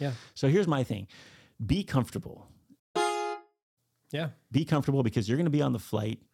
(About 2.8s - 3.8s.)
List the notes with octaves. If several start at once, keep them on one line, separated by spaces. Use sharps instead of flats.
F4 G#4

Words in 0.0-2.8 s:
Yeah. So here's my thing: be comfortable.